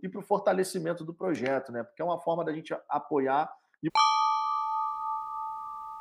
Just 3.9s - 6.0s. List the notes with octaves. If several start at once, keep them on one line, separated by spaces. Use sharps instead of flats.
A5 D6 D#6